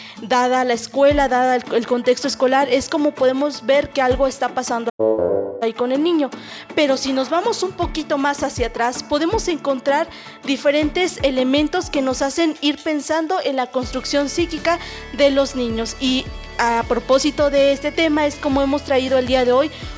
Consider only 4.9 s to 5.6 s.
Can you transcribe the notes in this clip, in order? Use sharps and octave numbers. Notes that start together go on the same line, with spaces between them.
A2
F2
G2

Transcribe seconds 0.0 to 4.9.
Dada la escuela, dada el, contexto escolar, es como podemos ver que algo está pasando